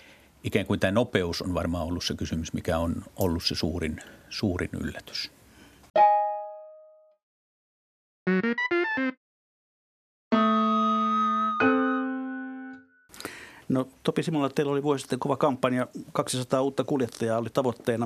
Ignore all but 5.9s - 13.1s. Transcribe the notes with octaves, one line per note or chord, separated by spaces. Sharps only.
D#5 G#5
F#3
A#3
B5
F4
A5
C4
A3 D#6
C4 A4 F#6 D#7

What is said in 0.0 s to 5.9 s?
ikään kuin tämä nopeus on varmaan ollut se kysymys, mikä on ollut se suurin, suurin yllätys.